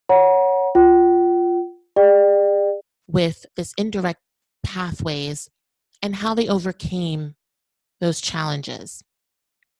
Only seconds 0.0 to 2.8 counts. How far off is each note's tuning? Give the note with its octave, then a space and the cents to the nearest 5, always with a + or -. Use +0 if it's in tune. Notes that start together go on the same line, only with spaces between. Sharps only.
C#5 +0 F#5 +0 A#5 +35
F4 +0 G5 -40
G#4 -45 D5 +35 G5 +0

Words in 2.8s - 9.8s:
with this indirect pathways, and how they overcame those challenges.